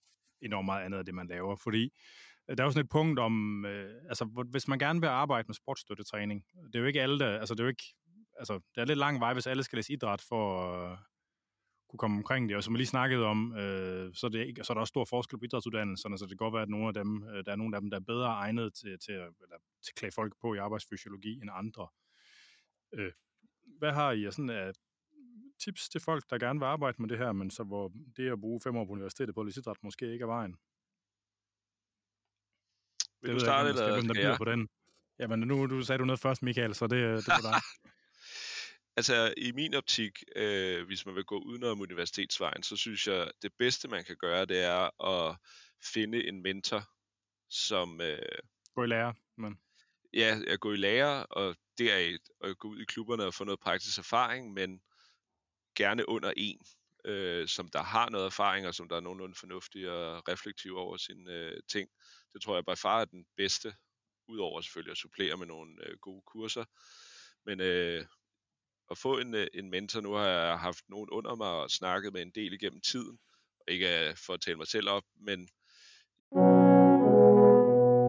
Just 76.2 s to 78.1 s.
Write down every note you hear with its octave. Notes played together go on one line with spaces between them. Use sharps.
B2 F#3 B3 C#4
B2 G#3 B3
B3
B2 B3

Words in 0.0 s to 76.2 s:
enormt meget andet af det, man laver. Fordi øh, der er jo sådan et punkt om, øh, altså hvis man gerne vil arbejde med sportsstøttetræning, det er jo ikke alle, der, altså det er jo ikke, altså det er lidt lang vej, hvis alle skal læse idræt for, kunne komme omkring det. Og som vi lige snakkede om, øh, så, er det ikke, så er der også stor forskel på idrætsuddannelserne, så det kan godt være, at nogle af dem, øh, der er nogle af dem, der er bedre egnet til, til, eller, til at klæde folk på i arbejdsfysiologi end andre. Øh, hvad har I sådan af tips til folk, der gerne vil arbejde med det her, men så hvor det at bruge fem år på universitetet på idræt måske ikke er vejen? Vil du starte, ikke, eller skal jeg? På den. Jamen, nu du sagde du noget først, Michael, så det, det var dig. Altså, i min optik, øh, hvis man vil gå udenom universitetsvejen, så synes jeg, det bedste, man kan gøre, det er at finde en mentor, som... Øh, gå i lære, men... Ja, at gå i lære, og deraf at gå ud i klubberne og få noget praktisk erfaring, men gerne under en, øh, som der har noget erfaring, og som der er nogenlunde fornuftig og reflektiv over sine øh, ting. Det tror jeg by far er den bedste, udover selvfølgelig at supplere med nogle øh, gode kurser. Men øh, at få en, øh, en mentor. Nu har jeg haft nogen under mig og snakket med en del igennem tiden. Ikke øh, for at tale mig selv op, men